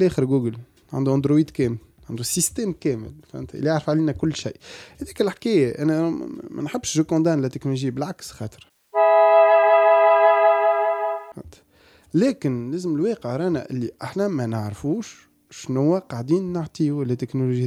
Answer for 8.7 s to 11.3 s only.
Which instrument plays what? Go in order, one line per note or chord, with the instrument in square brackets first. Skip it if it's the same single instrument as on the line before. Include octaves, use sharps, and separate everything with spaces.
[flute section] G#4 E5 B5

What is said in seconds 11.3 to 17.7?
فهمت؟ لكن لازم الواقع رانا اللي إحنا ما نعرفوش شنو قاعدين نعطيو للتكنولوجي